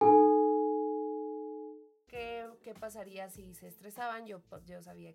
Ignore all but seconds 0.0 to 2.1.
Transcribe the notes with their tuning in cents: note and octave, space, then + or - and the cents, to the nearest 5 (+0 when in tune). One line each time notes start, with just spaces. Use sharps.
D#4 -25 A4 -30 G#5 +0